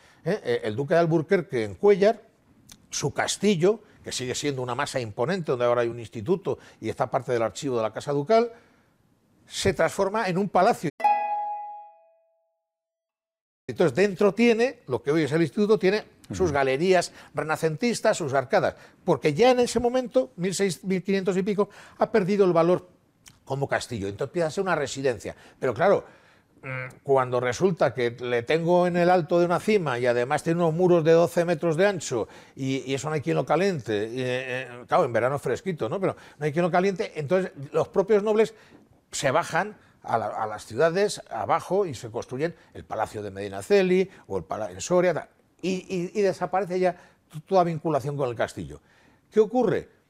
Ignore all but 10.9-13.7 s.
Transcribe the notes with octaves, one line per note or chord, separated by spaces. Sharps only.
E5 G#5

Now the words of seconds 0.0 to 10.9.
¿eh? Eh, el duque de Alburquerque en Cuellar, su castillo, que sigue siendo una masa imponente, donde ahora hay un instituto y está parte del archivo de la Casa Ducal, se transforma en un palacio.